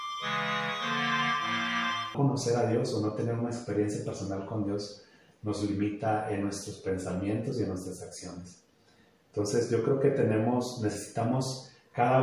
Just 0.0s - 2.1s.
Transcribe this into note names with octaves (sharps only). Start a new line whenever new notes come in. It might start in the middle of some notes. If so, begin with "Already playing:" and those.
Already playing: C6 D6
C#3 E3 G#3 C#6 D#6
D3 F3 A#3 C6 D6
A2 F3 A#3 C6 D6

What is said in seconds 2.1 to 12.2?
conocer a Dios o no tener una experiencia personal con Dios nos limita en nuestros pensamientos y en nuestras acciones. Entonces yo creo que tenemos, necesitamos cada